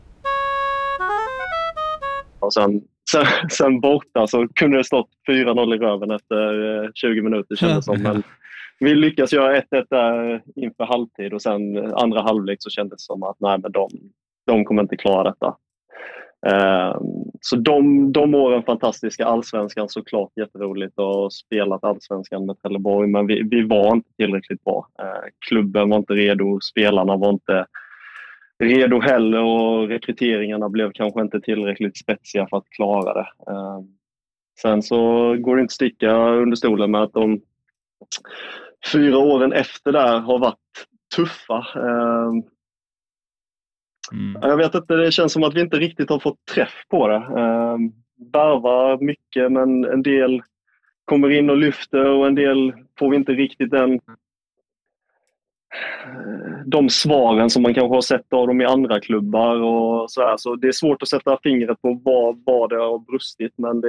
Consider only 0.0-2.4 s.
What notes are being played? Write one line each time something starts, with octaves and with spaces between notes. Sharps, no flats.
C#5
F#4
G#4
A4
C5
F#5
E5
D#5
C#5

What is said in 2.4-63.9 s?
Och sen, sen, sen borta så kunde det stått 4-0 i röven efter eh, 20 minuter kändes det som. Men vi lyckas göra 1-1 där inför halvtid och sen eh, andra halvlek så kändes det som att nej, men de, de kommer inte klara detta. Eh, så de, de åren fantastiska. Allsvenskan såklart jätteroligt och spelat allsvenskan med Trelleborg men vi, vi var inte tillräckligt bra. Eh, klubben var inte redo, spelarna var inte redo heller och rekryteringarna blev kanske inte tillräckligt spetsiga för att klara det. Eh, sen så går det inte att sticka under stolen med att de fyra åren efter där har varit tuffa. Eh, Mm. jag vet inte, det känns som att vi inte riktigt har fått träff på det. Eh, värvar mycket men en del kommer in och lyfter och en del får vi inte riktigt den de svaren som man kanske har sett av dem i andra klubbar. och så, här. så Det är svårt att sätta fingret på vad, vad det har brustit men det